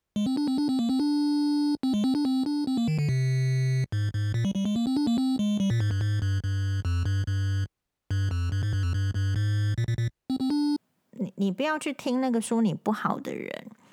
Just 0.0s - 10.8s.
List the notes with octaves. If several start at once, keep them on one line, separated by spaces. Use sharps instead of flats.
G#3
C4
D4
C4
D4
C4
A#3
C4
D4
C4
G#3
C4
D4
C4
D4
C4
A#3
D#3
D3
C3
G#2
G#2
A#2
G3
G3
G#3
A#3
C4
D4
A#3
C4
G#3
G3
A#2
G#2
G2
G#2
G2
G2
F2
G2
G2
G2
F2
G2
G#2
G2
F2
G2
G2
G#2
A#2
A#2
A#2
C4
C4
D4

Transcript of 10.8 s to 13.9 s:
你你不要去听那个说你不好的人，